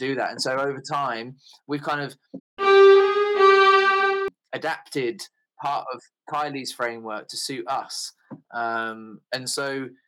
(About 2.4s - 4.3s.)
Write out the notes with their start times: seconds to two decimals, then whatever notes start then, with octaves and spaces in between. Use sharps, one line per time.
2.63 G4
3.01 G#4
3.38 G4